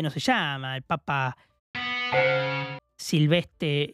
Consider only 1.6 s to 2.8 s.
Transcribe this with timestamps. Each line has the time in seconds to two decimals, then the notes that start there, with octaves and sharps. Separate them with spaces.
1.75 B3
2.12 C#3 C5 F#5 A5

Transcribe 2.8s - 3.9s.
Silvestre,